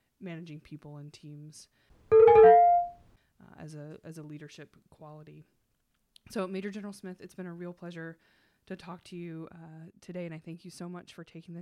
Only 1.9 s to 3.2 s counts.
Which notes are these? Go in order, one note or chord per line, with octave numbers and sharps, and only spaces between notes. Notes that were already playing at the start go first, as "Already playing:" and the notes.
A4
A#4
G#5
A4
F5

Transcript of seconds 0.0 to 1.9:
managing people and teams